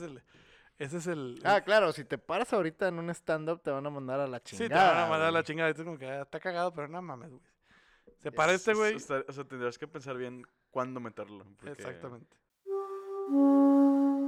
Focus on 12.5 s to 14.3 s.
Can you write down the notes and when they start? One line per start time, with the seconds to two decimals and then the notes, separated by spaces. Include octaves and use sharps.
12.67 G4
13.28 C#4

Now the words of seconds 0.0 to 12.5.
es el. Ese es el. Ah, claro, si te paras ahorita en un stand-up te van a mandar a la sí, chingada. te van a mandar a la chingada. y tú como que ah, está cagado, pero no mames, güey. Se para este Es- güey. O sea, tendrás que pensar bien cuándo meterlo. porque- Exactamente.